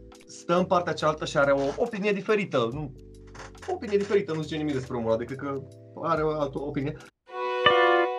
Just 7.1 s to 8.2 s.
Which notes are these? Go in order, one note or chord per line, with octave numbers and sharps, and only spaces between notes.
F#4 B4
F4 D5